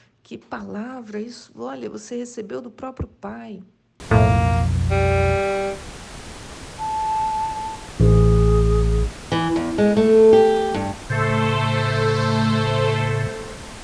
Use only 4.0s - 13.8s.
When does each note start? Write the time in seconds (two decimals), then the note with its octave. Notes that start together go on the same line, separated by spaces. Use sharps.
4.11 B1 F2 A2 A#3
4.91 G3
6.79 A5
8.00 A1 G#4
9.32 E3
9.56 E2
9.78 G#3
9.97 A3
10.33 G4
10.74 G2
11.10 A2 C#3 A3 A4 C5